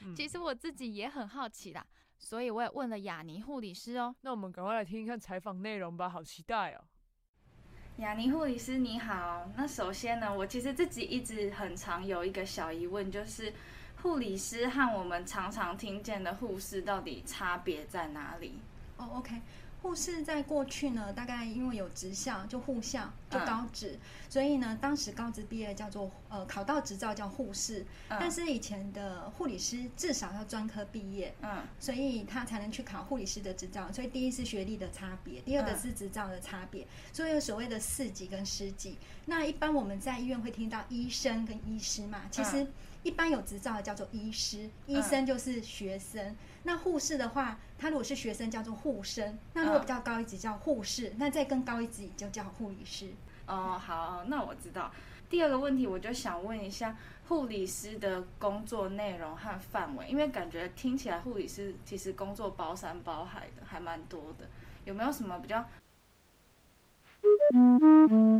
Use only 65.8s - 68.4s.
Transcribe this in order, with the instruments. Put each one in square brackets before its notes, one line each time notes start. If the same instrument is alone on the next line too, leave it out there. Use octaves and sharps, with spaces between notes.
[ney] G#4
D5
B3
D#4
A3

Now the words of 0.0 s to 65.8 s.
其实我自己也很好奇啦，所以我也问了雅尼护理师哦。那我们赶快来听一看采访内容吧，好期待哦。雅尼护理师你好，那首先呢，我其实自己一直很常有一个小疑问，就是。护理师和我们常常听见的护士到底差别在哪里？哦，OK，护士在过去呢，大概因为有职校就护校，就高职，所以呢，当时高职毕业叫做呃考到执照叫护士，嗯。但是以前的护理师至少要专科毕业，嗯。所以他才能去考护理师的执照。所以第一是学历的差别，第二个嗯。是执照的差别，所以有所谓的四级跟师级。那一般我们在医院会听到医生跟医师嘛，其实嗯。一般有执照的叫做医师，医生就是学生。那护士的话，他如果是学生叫做护生，那如果嗯。比较高一级叫护士，那再更高一级就叫护理师。哦，好，那我知道。第二个问题，我就想问一下护理师的工作内容和范围，因为感觉听起来护理师其实工作包山包海的，还蛮多的。有没有什么比较